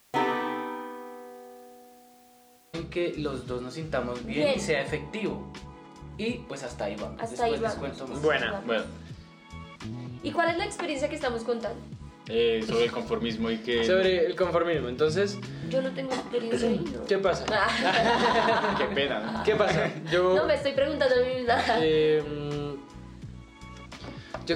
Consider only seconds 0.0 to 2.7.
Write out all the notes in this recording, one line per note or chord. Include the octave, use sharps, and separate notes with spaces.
B3 C4 D#4 G4 A4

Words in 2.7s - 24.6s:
en que los dos nos sintamos bien, Bien. y sea efectivo. Y pues hasta ahí vamos. Hasta ahí Después les vamos. cuento más. Buena. Bueno, ¿Y cuál es la experiencia que estamos contando? eh, sobre el conformismo y que... Sobre el conformismo. Entonces, Yo no tengo experiencia ahí, ¿no? ¿qué pasa? Ah, Qué pena. ¿no? ¿Qué pasa? Yo. no, me estoy preguntando a mí misma. Eh, yo